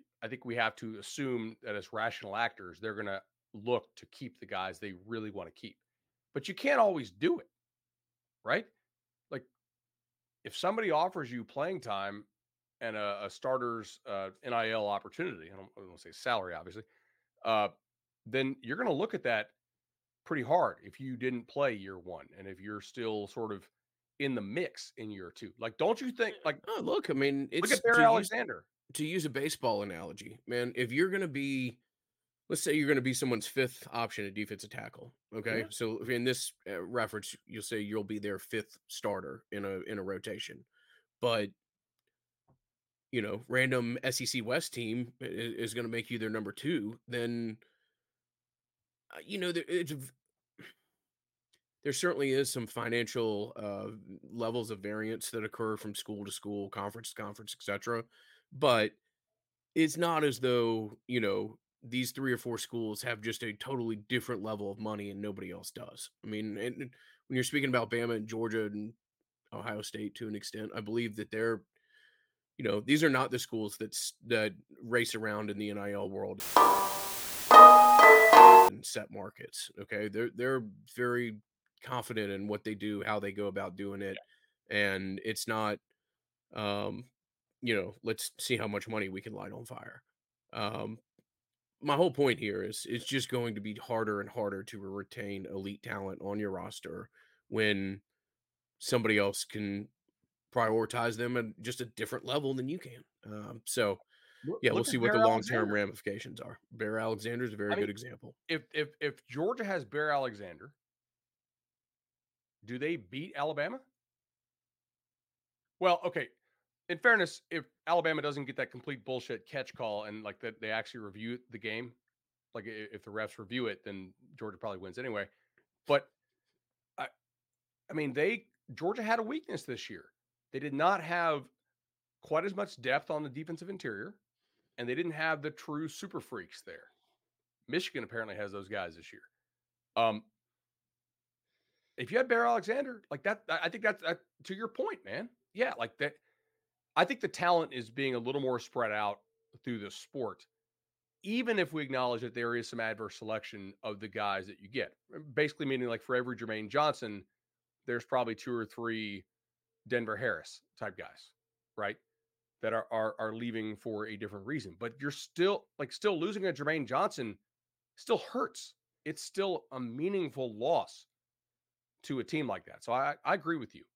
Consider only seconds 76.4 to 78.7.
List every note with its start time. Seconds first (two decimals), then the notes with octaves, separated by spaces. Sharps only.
76.56 G3
77.51 B3 D#5 G#5
77.99 A4 D#5 E5
78.33 F#3 A#3 F4 A5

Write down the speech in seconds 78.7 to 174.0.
and set markets. Okay, they're they're very confident in what they do, how they go about doing it, and it's not, um, you know, let's see how much money we can light on fire. Um, my whole point here is it's just going to be harder and harder to retain elite talent on your roster when somebody else can prioritize them at just a different level than you can. Um, so yeah, Look we'll see what the long term ramifications are. Bear Alexander is a very I mean, good example. If if if Georgia has Bear Alexander, do they beat Alabama? Well, okay. In fairness, if Alabama doesn't get that complete bullshit catch call and like that they actually review the game, like if the refs review it, then Georgia probably wins anyway. But I, I mean, they Georgia had a weakness this year. They did not have quite as much depth on the defensive interior and they didn't have the true super freaks there. Michigan apparently has those guys this year. Um, if you had Bear Alexander, like that, I think that's that, to your point, man. Yeah, like that. I think the talent is being a little more spread out through the sport, even if we acknowledge that there is some adverse selection of the guys that you get. Uh, basically, meaning like for every Jermaine Johnson, there's probably two or three Denver Harris type guys, right? that are, are are leaving for a different reason. But you're still like still losing a Jermaine Johnson still hurts. It's still a meaningful loss to a team like that. So I, I agree with you.